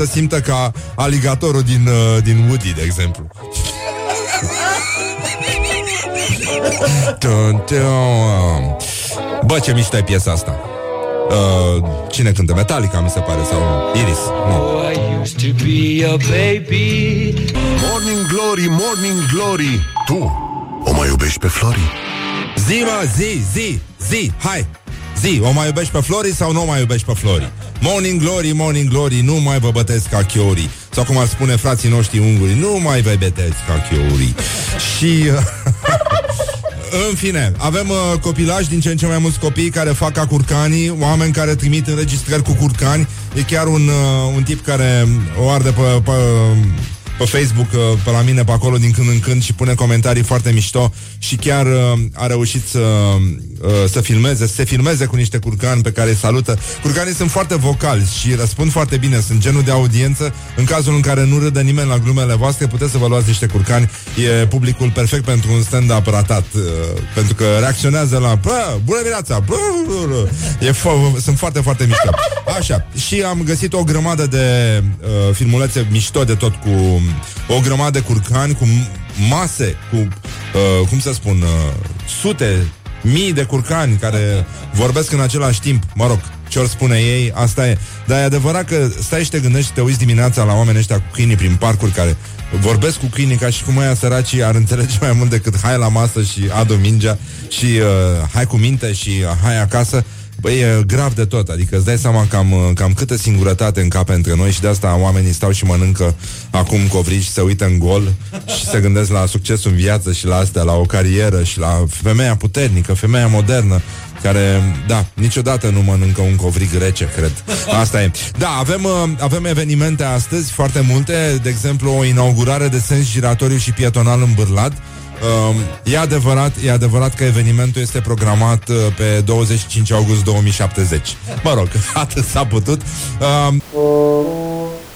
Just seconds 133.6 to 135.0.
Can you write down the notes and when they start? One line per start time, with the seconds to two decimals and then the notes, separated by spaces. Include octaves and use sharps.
133.74 D3
134.23 E3